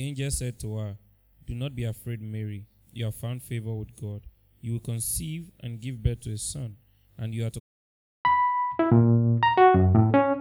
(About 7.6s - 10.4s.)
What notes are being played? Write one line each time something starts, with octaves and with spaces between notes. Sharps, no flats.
B5
E4
A#2
A#5
F#4
F#2
A2
C#4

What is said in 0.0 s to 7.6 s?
angel said to her, Do not be afraid, Mary. You have found favor with God. You will conceive and give birth to a son, and you are to